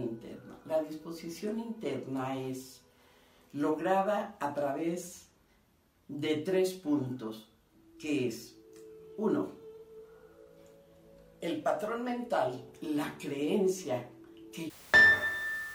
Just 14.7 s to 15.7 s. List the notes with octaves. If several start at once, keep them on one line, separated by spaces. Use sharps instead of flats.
A6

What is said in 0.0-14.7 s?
interna? La disposición interna es lograda a través de tres puntos, que es, uno, el patrón mental, la creencia que